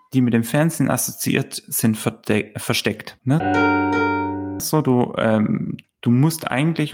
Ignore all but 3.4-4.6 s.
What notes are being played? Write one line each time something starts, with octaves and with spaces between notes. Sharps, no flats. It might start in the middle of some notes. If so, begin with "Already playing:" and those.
Already playing: G2 F#3
A#4
A#4